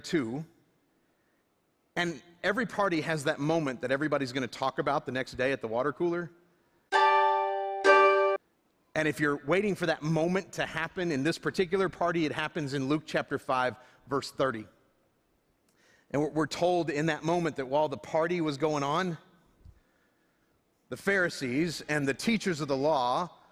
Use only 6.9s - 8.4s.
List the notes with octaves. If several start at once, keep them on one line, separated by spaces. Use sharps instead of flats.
G4 D5 A5
G4 D5 A5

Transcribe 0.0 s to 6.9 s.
too. And every party has that moment that everybody's going to talk about the next day at the water cooler.